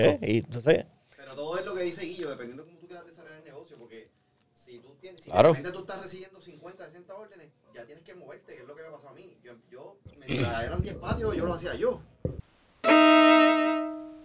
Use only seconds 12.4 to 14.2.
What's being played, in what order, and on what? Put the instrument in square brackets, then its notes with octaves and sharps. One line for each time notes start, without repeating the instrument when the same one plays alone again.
[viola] D#4 E5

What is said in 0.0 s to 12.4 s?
Eh, y entonces, Pero todo es lo que dice Guillo, dependiendo de cómo tú quieras desarrollar el negocio, porque si tú tienes, si Claro. de repente tú estás recibiendo 50, 60 órdenes, ya tienes que moverte, que es lo que me pasó a mí. Yo, yo mientras eran 10 patios, yo lo hacía yo.